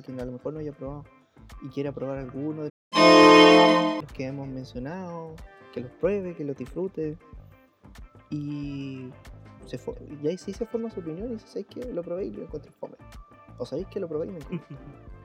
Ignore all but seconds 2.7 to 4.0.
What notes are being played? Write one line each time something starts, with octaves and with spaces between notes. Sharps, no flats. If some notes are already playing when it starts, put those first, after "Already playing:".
F3 A3 D#4 C6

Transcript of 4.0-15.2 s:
los que hemos mencionado, que los pruebe, que los disfrute. Y, se y ahí sí se forma su opinión y dice, ¿sabéis que Lo probé y lo encontré fome. O sabéis que lo probé y me encantó.